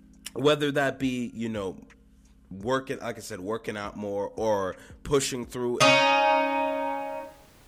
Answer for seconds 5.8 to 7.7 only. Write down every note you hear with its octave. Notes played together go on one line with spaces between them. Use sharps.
C#4 D#4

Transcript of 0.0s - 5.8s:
whether that be, you know, working, like I said, working out more or pushing through